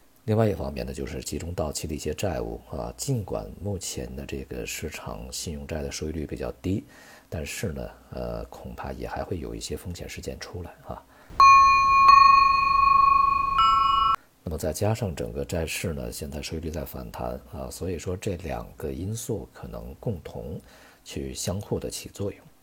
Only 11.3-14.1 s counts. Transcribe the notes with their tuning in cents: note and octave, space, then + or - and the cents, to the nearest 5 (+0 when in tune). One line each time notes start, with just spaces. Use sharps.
C#6 -25
C#6 +15
E6 +15